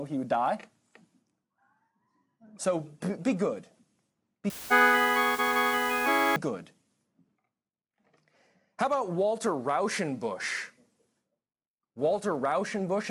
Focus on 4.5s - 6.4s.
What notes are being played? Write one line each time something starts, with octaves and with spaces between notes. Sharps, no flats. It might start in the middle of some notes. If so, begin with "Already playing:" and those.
B3 G#4 F#5
B5
C#6
B3 G#4 C#6
C#6
B5
G#5
C#4 E4 G#4 C#6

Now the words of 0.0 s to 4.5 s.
he would die. So be good. Be